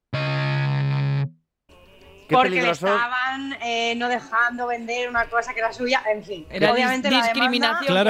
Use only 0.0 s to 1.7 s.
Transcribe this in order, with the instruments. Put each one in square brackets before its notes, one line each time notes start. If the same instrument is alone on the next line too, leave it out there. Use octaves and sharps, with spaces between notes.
[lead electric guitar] C#3 D#5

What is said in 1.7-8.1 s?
Qué porque peligroso. le estaban eh, no dejando vender una cosa que era suya. En fin, Era obviamente dis- la demanda- discriminación, Claro.